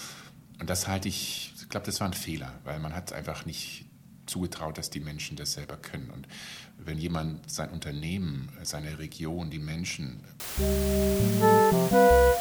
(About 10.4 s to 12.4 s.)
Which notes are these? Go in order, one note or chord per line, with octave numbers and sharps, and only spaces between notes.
C#2 G3 G4 D#5
A2 F#3 A3
A4
C3 F3
G3 C4 B4 F5
C2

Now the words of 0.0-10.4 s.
Und das halte ich, ich glaube, das war ein Fehler, weil man hat einfach nicht zugetraut, dass die Menschen das selber können. Und wenn jemand sein Unternehmen, seine Region, die Menschen